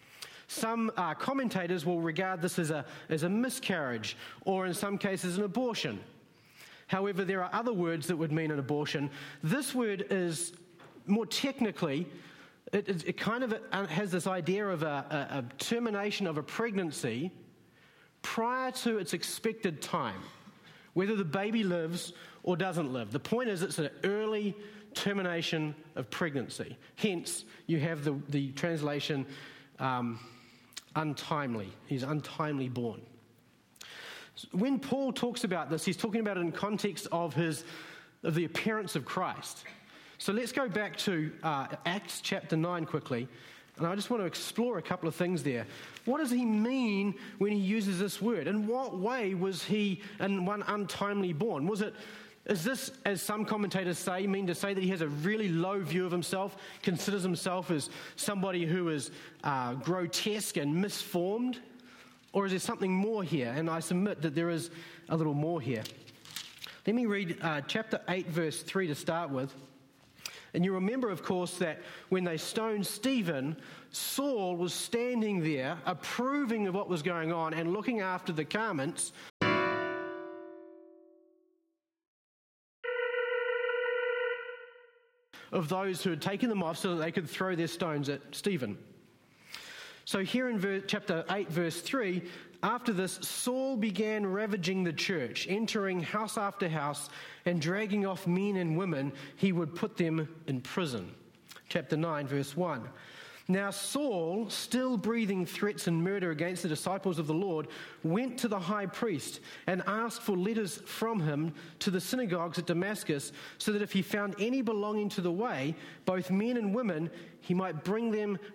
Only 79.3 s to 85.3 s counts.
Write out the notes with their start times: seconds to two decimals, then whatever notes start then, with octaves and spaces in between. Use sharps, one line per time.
79.41 E4 F#4 D5 F5
82.84 A#4 B4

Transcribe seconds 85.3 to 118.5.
of those who had taken them off so that they could throw their stones at Stephen. So, here in verse, chapter 8, verse 3, after this, Saul began ravaging the church, entering house after house and dragging off men and women. He would put them in prison. Chapter 9, verse 1. Now, Saul, still breathing threats and murder against the disciples of the Lord, went to the high priest and asked for letters from him to the synagogues at Damascus, so that if he found any belonging to the way, both men and women, he might bring them